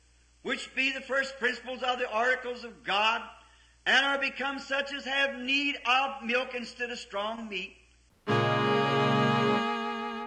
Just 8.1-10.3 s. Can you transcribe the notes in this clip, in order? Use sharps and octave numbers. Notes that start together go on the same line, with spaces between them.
A#2 C#3 G#3 A#3 G#4